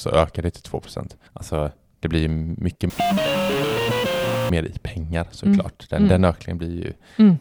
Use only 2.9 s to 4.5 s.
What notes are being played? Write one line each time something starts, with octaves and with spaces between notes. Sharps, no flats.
G3 F5
D3 D#5
C#5
G3
D3 G#4
A4
A#2
A#4
A3 B4
F#3 C5
A#2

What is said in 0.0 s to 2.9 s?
så ökar det till 2 procent. Alltså det blir mycket